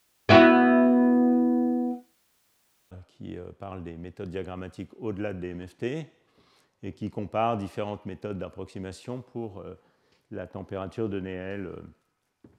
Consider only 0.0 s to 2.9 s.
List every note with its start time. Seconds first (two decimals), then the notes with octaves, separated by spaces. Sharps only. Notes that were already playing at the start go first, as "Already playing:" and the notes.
0.29 B3 E4 F#4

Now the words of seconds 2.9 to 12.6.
qui parle des méthodes diagrammatiques au-delà de DMFT et qui compare différentes méthodes d'approximation pour la température de Néel